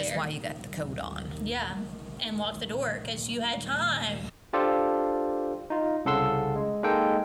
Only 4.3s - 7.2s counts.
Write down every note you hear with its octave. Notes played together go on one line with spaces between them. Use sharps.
D4 F4 G4 A4 C5 D5
D#4 F4
C2 C#3 A4 F#5 C6 E6
G#3
G#3 A#3 D#4 A4 G5